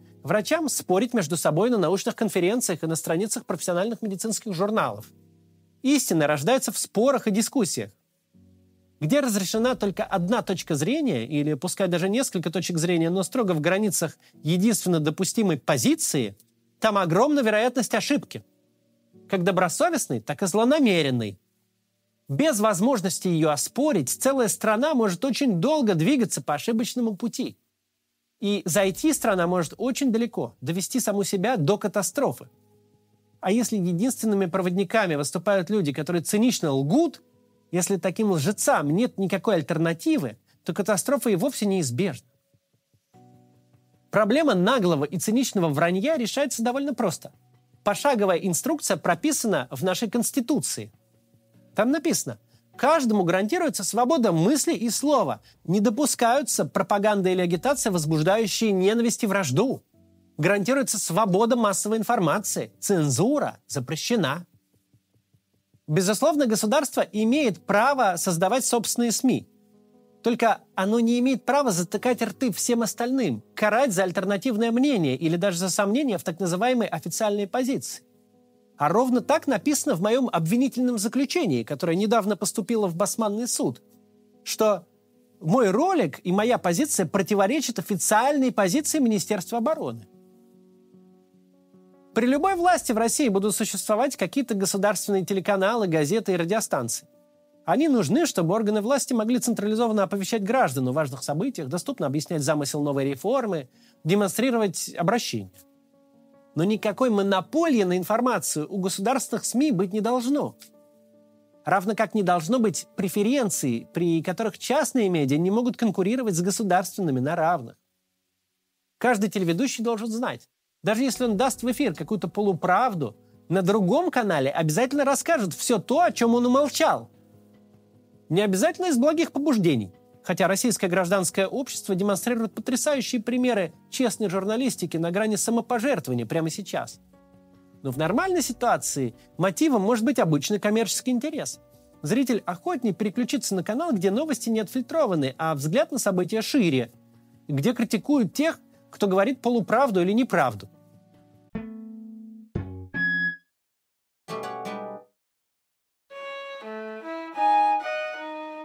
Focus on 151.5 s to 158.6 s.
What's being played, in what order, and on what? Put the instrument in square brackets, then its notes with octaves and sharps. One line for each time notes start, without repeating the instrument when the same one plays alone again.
[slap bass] A3 B3
F#2 C#4
[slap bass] F3 C4 C#4 [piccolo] G#6
[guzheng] B2 G3 A3 C#4 G4
G4 C#5 F#5
G3 G#3 D4 D#4 B4
[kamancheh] C#5
A3
E4 E5
D#4 G#5
D#5 F#5
D#4